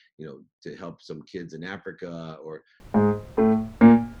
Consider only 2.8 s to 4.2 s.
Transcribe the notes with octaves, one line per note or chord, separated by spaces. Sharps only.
G#2 G#3
A2 A3
A#2 A#3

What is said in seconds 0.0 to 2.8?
you know, to help some kids in Africa or